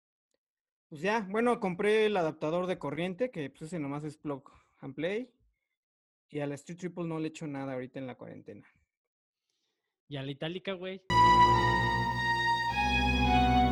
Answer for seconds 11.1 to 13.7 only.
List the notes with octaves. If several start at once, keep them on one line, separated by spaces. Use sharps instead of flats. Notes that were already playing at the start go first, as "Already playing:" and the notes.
Already playing: B1 A#2 F3 B5
A#5
A#5
C2 B2 G#5
F#5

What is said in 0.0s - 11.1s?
pues ya, bueno, compré el adaptador de corriente, que pues ese nomás es plug and play. Y a la Street Triple no le echo nada ahorita en la cuarentena. ¿Y a la itálica, güey?